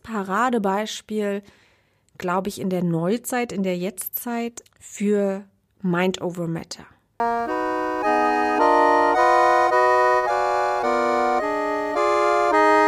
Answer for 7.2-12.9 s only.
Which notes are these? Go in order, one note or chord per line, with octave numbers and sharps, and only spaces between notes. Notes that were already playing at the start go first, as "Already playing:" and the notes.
Already playing: A#3 A#4
D#4 F#4 B4
B3 D#4 G#4 D#5 G#5
D4 F4 A#4 D#5
F4 B4 D#5 F#5
F#4 B4 D#5
F#4 B4 D5 F5 G#5
B3 F4 A#4 D5 F#5
D4 G#4 D#5
F4 G#4 D5 F5
D#4 G#4 D#5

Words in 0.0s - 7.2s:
Paradebeispiel, glaube ich, in der Neuzeit, in der Jetztzeit für Mind over Matter.